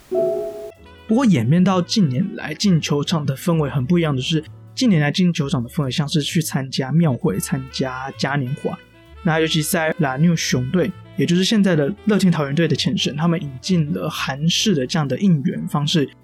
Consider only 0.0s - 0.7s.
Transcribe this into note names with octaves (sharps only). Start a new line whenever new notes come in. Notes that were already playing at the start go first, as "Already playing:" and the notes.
F#4 G#4 E5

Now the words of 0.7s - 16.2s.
不过演变到近年来进球场的氛围很不一样的是，近年来进球场的氛围像是去参加庙会、参加嘉年华，那尤其在 La New 熊队。也就是现在的乐天桃园队的前身，他们引进了韩式的这样的应援方式，